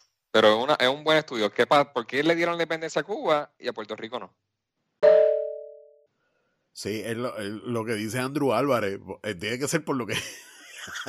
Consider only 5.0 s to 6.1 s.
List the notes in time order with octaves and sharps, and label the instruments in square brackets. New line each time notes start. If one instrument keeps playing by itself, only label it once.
[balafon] A4 D5 D#5